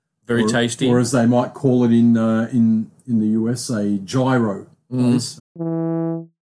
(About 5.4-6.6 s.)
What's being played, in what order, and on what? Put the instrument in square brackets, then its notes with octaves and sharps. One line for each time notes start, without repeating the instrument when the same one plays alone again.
[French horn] E3